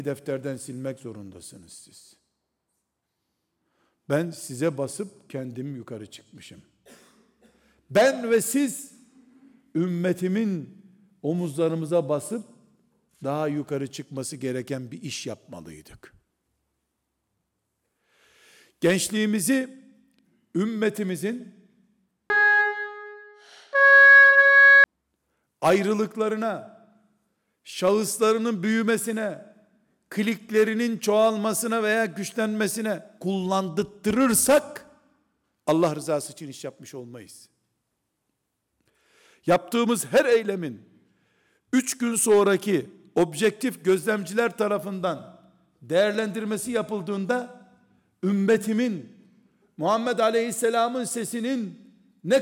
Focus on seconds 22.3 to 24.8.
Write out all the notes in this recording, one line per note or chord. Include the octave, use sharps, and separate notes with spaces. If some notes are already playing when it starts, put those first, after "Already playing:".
Already playing: G#4
C#5
C#5